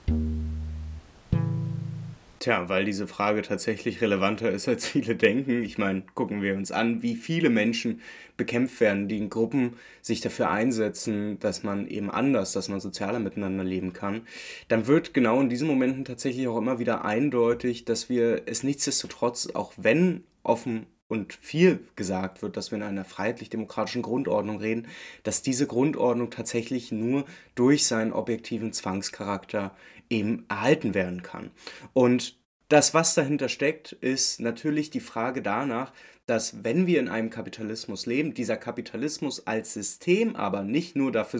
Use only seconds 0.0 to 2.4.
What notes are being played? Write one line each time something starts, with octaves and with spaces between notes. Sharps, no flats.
D#2 A#3
A2 C#3 E3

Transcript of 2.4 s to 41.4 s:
Tja, weil diese Frage tatsächlich relevanter ist, als viele denken. Ich meine, gucken wir uns an, wie viele Menschen bekämpft werden, die in Gruppen sich dafür einsetzen, dass man eben anders, dass man sozialer miteinander leben kann. Dann wird genau in diesen Momenten tatsächlich auch immer wieder eindeutig, dass wir es nichtsdestotrotz, auch wenn offen und viel gesagt wird, dass wir in einer freiheitlich-demokratischen Grundordnung reden, dass diese Grundordnung tatsächlich nur durch seinen objektiven Zwangscharakter eben erhalten werden kann. Und das, was dahinter steckt, ist natürlich die Frage danach, dass wenn wir in einem Kapitalismus leben, dieser Kapitalismus als System aber nicht nur dafür